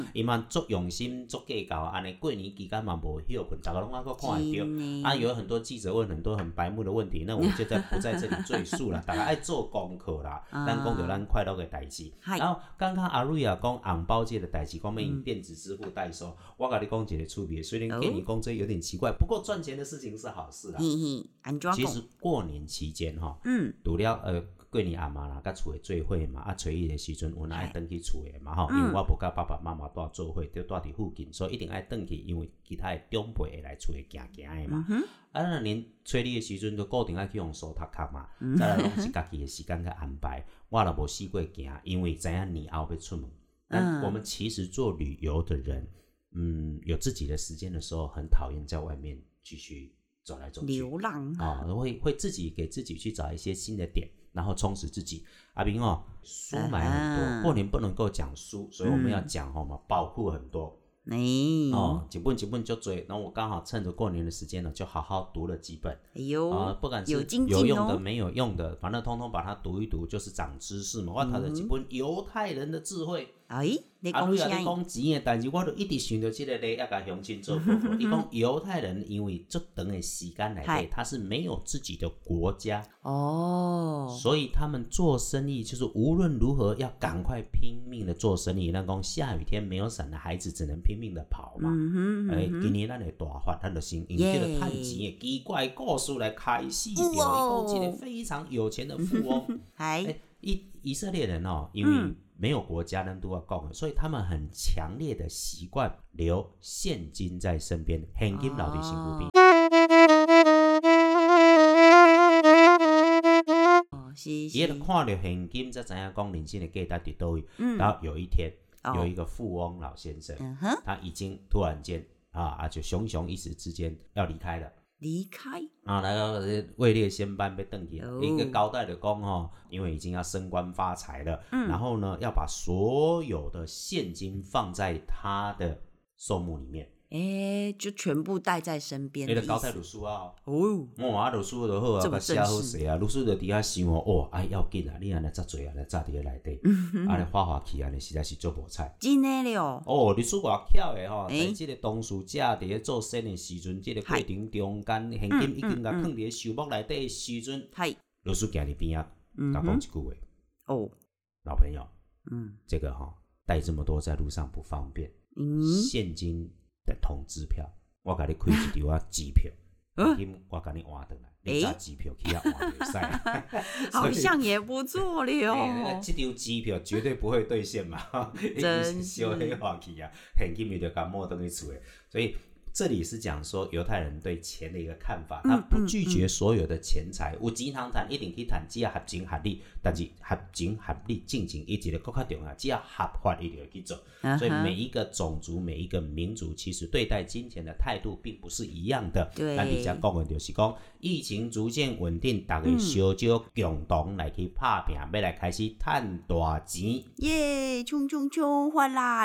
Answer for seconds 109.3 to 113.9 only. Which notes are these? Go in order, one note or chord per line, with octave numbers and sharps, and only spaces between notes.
F#4
E4
E4
E4
D#4
E4
D#4
E4
F4
E4
F4
E4
D#4
E4
F4
E4
F4
E4
D#4
E4
F4
E4
D#4
E4
E4
D#4
E4
F4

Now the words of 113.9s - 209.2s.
哦是伊就是看到现金，才知影讲人生的价值伫倒位。然后有一天，哦有一个富翁老先生，嗯，他已经突然间啊啊，就熊熊一时之间要离开了。离开，啊，来到位列仙班被邓去了，哦一个高代的公哦，因为已经要升官发财了，嗯然后呢，要把所有的现金放在他的寿木里面。哎，就全部带在身边。你的高代读书啊，哦，哦，啊，读书就好啊，这么甲写好正式势啊，读书就伫遐想哦，哦，哎，要紧啊，你安尼遮济啊，来炸伫咧内底，嗯安尼花花去安尼实在是做无彩。真的了，哦，历史外巧的吼，诶？在即个当事者伫咧做生的时阵，即个过程中间现嗯金已经甲放伫咧手目内底的时阵，嗨，老师行伫边啊，讲一句话，哦，老朋友，嗯。这个哈带这么多在路上不方便，嗯，现金的通支票，我甲你开一张啊机票，嗯金我给你换回来，你揸机票去遐换袂使。好像也不错了哎，哟。这张机票绝对不会兑现嘛， 真是小黑话去啊，现金就甲摸等于厝诶，所以。这里是讲说犹太人对钱的一个看法，他不拒绝所有的钱财，有钱通谈一定去谈，只要合情合理，但是合情合理进行一直的更较重要，只要合法一定要去做。所以每一个种族、每一个民族，其实对待金钱的态度并不是一样的。对咱底下讲的就是讲，疫情逐渐稳定，大家小少共同来去拍拼，要来开始赚大钱。耶，冲冲冲，发啦！